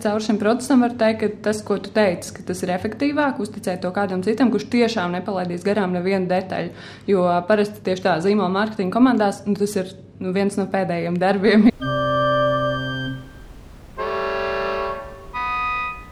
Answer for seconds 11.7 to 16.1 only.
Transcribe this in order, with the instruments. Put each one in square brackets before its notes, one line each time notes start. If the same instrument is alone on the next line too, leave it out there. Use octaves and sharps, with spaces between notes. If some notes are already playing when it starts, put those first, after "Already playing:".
[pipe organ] C3 G6 [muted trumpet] D5
[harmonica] G3 A3 C#5
B5 D#6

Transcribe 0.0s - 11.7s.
cauri šim procesam, varu teikt, ka tas, ko tu teici, ka tas ir efektīvāk, uzticēt to kādam citam, kurš tiešām nepalaidīs garām nevienu detaļu. Jo parasti tieši tā zīmola mārketinga komandās, un tas ir nu, viens no pēdējiem darbiem